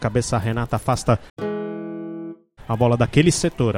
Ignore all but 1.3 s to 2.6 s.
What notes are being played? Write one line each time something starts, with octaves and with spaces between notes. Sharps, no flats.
E3 G#3